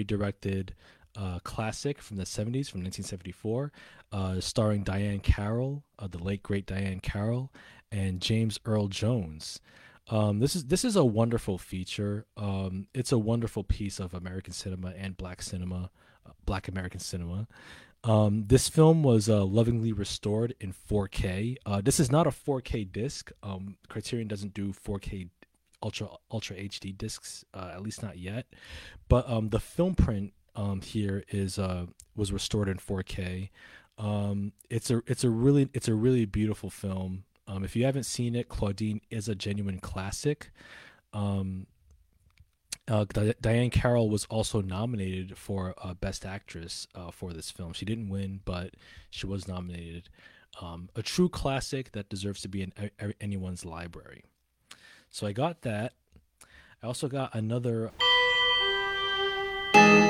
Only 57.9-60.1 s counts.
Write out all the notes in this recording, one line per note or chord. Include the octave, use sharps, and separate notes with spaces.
B4 D6 B6 G7
G4
G#2 E3 G#4 A4 D#5 A6 E7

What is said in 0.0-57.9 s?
directed uh, classic from the 70s, from 1974, uh, starring Diahann Carroll, uh, the late great Diahann Carroll, and James Earl Jones. Um, this is this is a wonderful feature. Um, it's a wonderful piece of American cinema and Black cinema, uh, Black American cinema. Um, this film was uh, lovingly restored in 4K. Uh, this is not a 4K disc. Um, Criterion doesn't do 4K ultra ultra HD discs, uh, at least not yet. But um, the film print um, here is uh, was restored in 4K. Um, it's a it's a really it's a really beautiful film. Um, if you haven't seen it, Claudine is a genuine classic. Um, uh, Diahann Carroll was also nominated for uh, Best Actress uh, for this film. She didn't win, but she was nominated. Um, a true classic that deserves to be in anyone's library. So I got that. I also got another